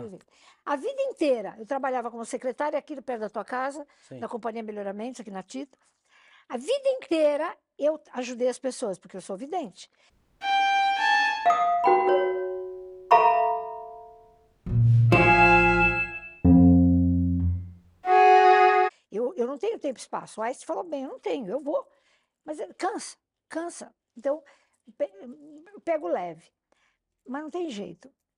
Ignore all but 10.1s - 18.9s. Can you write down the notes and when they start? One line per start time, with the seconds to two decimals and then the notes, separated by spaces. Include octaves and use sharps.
10.43 G5
10.98 G#5 A5
11.46 F5 D#6
11.84 F#4 G5 B5
12.07 F#4 C#5
13.11 A4 E5 F5 A#5 B5 C#6
14.66 A#2 C#3
15.12 A1 F3 E5 F5 G#5 E7
16.45 F2
18.06 F#4 G#4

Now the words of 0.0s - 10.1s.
fui vendo. A vida inteira, eu trabalhava como secretária aqui perto da tua casa, Sim. da Companhia Melhoramentos, aqui na Tita. A vida inteira eu ajudei as pessoas, porque eu sou vidente.